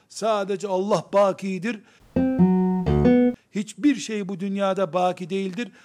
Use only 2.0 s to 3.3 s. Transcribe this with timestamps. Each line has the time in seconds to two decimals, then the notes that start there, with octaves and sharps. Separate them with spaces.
2.16 C4
2.38 F#3
2.86 D2
3.05 B3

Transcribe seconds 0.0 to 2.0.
Sadece Allah bakidir.